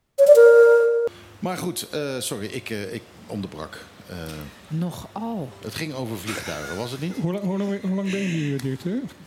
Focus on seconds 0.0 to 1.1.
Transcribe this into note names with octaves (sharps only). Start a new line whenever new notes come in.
C#5
D5
A#4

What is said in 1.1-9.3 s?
Maar goed, eh, sorry, ik, eh, ik onderbrak. Eh, Nogal. het ging over vliegtuigen, was het niet? Hoe lang, hoe, lang, hoe lang ben je nu eh, directeur?